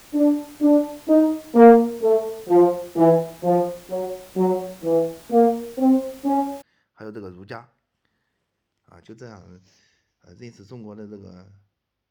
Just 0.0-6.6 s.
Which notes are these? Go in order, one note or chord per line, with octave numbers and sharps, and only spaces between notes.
D4
D4
D#4
A#3
A3
F3
E3
F3
F#3
F#3
E3
A#3
C4
C#4